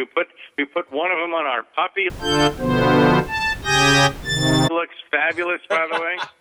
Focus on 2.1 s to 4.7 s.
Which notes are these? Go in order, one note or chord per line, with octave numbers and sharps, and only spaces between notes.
D3 D4 F4 A4 G6
B2 D3 F3 B3 C5
A5
C#3 G4 G#5 D#6 G6 A#6
C3 D#3 A6